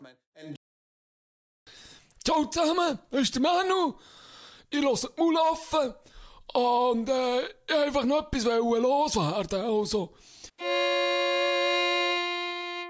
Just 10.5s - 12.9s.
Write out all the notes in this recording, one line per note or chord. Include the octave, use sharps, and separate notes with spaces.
F4 C#5